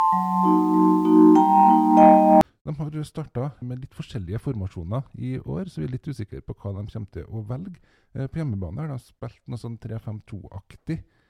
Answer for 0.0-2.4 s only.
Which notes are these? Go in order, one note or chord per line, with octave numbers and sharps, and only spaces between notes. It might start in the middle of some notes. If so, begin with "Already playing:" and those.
Already playing: A5 C6
F#3
A#3 D#4 F#4
F#3
A#3 D#4 F#4
G3 G5 A#5
A#3 D#4
G3 D#5 G5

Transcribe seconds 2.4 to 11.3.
De har starta med litt forskjellige formasjoner i år, så vi er litt usikre på hva de kommer til å velge. Eh, På hjemmebane har de spilt noe sånn 3-5-2-aktig.